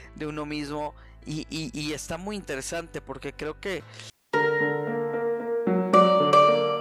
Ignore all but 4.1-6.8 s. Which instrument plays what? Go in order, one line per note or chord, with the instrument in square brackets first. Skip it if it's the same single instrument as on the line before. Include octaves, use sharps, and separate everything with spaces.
[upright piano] D3 [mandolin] A#4
[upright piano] D3
A#3
A#3
A#3
F#3
[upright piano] F#3 [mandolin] D5
[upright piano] D3
[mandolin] D5
[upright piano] A#3